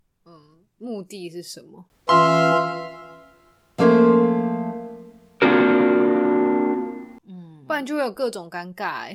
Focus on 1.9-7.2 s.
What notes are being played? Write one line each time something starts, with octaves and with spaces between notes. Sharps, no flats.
E3 C#4 F4 E5 F5 C6
F3 A3 A#3 C#4 C5
A#3 C4 D4 F4 F#4 A#4